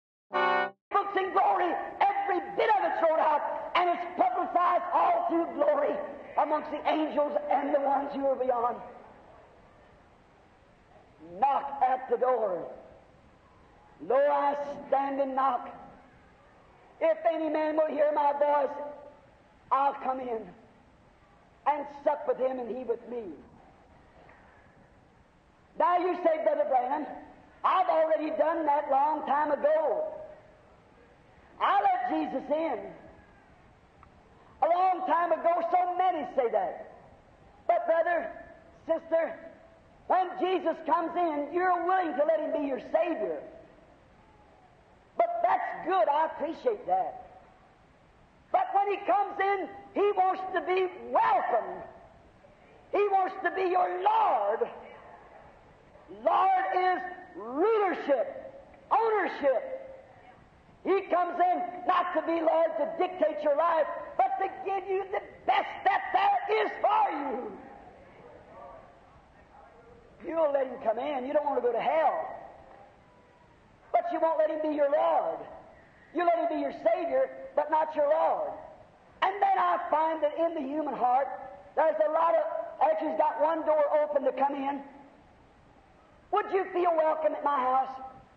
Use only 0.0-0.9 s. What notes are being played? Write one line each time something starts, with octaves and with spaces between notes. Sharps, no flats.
C3 G3 D4 F#4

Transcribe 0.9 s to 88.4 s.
books in glory, every bit of it's wrote out, and it's publicized all through glory. amongst the angels and the ones who are beyond. Knock at the door. Lo, I stand and knock. If any man will hear my voice, I'll come in and sup with him and he with me. Now you say, Brother Branham, I've already done that long time ago. I let Jesus in. A long time ago, so many say that. But, brother, sister, when Jesus comes in, you're willing to let Him be your Savior. But that's good. I appreciate that. But when He comes in, He wants to be welcomed. He wants to be your Lord. Lord is rulership, ownership. He comes in not to be Lord to dictate your life, but to give you the best that there is for you. You'll let Him come in. You don't want to go to hell. But you won't let Him be your Lord. You let Him be your Savior, but not your Lord. And then I find that in the human heart, there's a lot of, actually he's got one door open to come in, would you feel welcome at my house